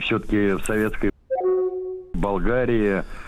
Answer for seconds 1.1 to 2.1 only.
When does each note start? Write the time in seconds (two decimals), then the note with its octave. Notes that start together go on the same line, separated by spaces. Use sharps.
1.30 C5
1.36 F#5
1.42 F#4